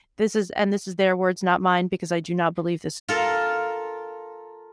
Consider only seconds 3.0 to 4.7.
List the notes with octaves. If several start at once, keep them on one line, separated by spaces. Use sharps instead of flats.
F4 A4 A#4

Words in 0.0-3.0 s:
this is and this is their words not mine because I do not believe this